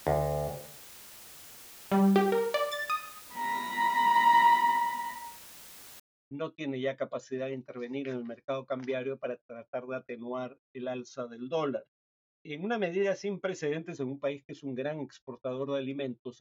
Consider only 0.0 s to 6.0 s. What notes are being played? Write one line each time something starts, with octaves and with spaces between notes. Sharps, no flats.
D2
G3
G4
A#4
D5
A6
D#6
A#5 B5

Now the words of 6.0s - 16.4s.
no tiene ya capacidad de intervenir en el mercado cambiario para tratar de atenuar el alza del dólar. En una medida sin precedentes en un país que es un gran exportador de alimentos